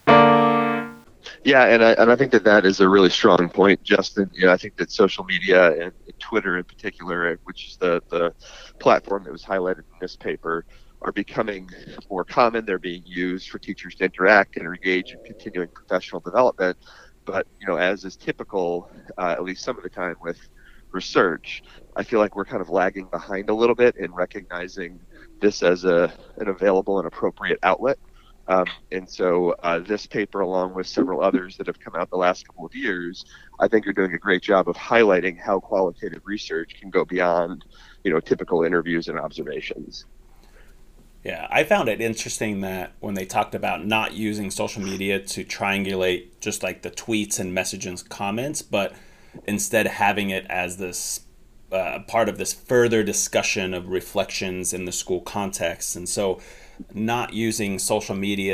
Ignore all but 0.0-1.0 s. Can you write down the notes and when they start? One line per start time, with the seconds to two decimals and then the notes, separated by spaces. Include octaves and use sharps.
0.07 D3 A#3 D5